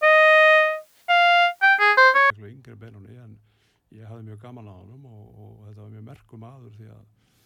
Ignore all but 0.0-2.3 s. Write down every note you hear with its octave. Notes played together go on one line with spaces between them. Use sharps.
D#5
F5
G5
G#4
C5
C#5